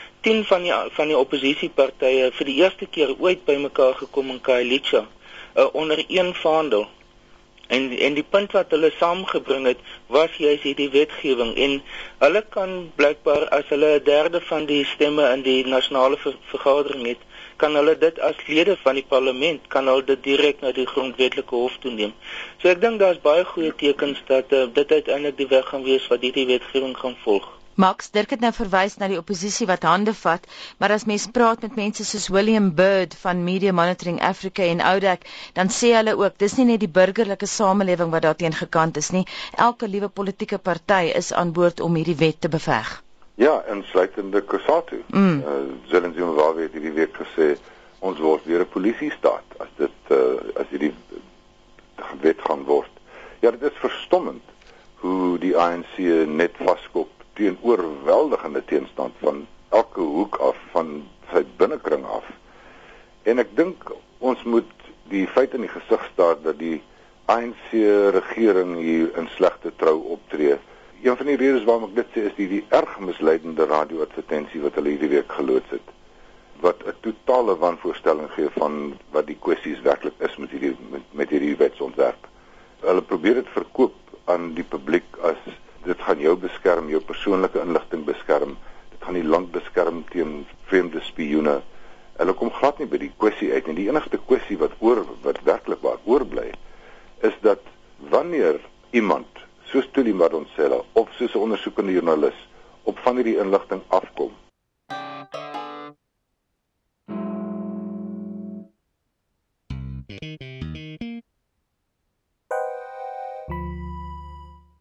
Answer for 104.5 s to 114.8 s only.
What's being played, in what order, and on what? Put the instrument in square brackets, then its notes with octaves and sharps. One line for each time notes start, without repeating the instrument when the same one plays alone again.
[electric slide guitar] C#3 D5 [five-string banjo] G4
[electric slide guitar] D3 [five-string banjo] C#5 D#5 E5
[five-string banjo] B3 G#4
[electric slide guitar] G2 F#3 G#3 E4
[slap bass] C2
G2
D#3
C3
D#2
D#3
A#3
[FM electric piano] B4 C5 D#5 F#5 G5
D2 F3 B5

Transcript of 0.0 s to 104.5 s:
10 van die van die oppositiepartye vir die eerste keer ooit bymekaar gekom in Khayelitsha uh, onder een vaandel En en die punt wat hulle saamgebring het was juis hierdie wetgewing en hulle kan blykbaar as hulle 'n derde van die stemme in die nasionale ver vergadering het, kan hulle dit as lede van die parlement kan hulle dit direk na die grondwetlike hof toe neem. So ek dink daar's baie goeie tekens dat uh, dit uiteindelik die weg gaan wees wat hierdie wetgewing gaan volg. Max Dirk het nou verwys na die oppositie wat hande vat, maar as mens praat met mense soos William Bird van Media Monitoring Africa en Oudek, dan sê hulle ook dis nie net die burgerlike samelewing wat daarteen gekant is nie. Elke liewe politieke party is aan boord om hierdie wet te beveg. Ja, insluitende Kusatu. Mm. Uh, Zelensky het hierdie week gesê ons word weer 'n polisie staat as dit uh, as hierdie wet gaan word. Ja, dit is verstommend hoe die ANC net vaskop teen oorweldigende teenstand van elke hoek af van sy binnekring af. En ek dink ons moet die feit in die gesig staar dat die ANC regering hier in slegte trou optree. Een van die redes waarom ek dit sê is die, die erg misleidende radio-advertensie wat hulle hierdie week geloods het wat 'n totale wanvoorstelling gee van wat die kwessies werklik is met hierdie met, met hierdie wetsontwerp. Hulle probeer dit verkoop aan die publiek as dit gaan jou beskerm, jou persoonlike inligting beskerm. Dit gaan die land beskerm teen vreemde spioene. Hulle kom glad nie by die kwessie uit nie. Die enigste kwessie wat oor wat werklik waar oorbly is dat wanneer iemand soos Tuli Madonsela of soos 'n ondersoekende joernalis op van hierdie inligting afkom